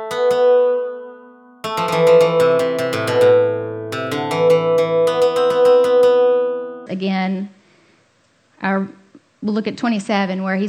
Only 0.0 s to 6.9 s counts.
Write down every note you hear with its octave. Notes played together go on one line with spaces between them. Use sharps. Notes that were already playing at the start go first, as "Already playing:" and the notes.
Already playing: A3
B3
B3
A3
F3
E3 F3
F3
E3
C3
C3
C3
A2
B2
A2
C3
D3
E3
E3
E3
B3
B3
C4
B3
C4
B3
B3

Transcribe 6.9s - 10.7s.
again. Our, we'll look at 27, where he